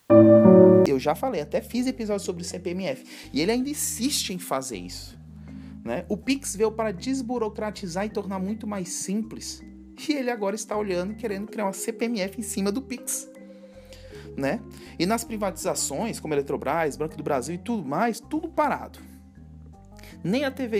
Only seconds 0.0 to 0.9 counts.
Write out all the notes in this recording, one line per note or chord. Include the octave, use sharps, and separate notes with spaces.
A2 D5
F#3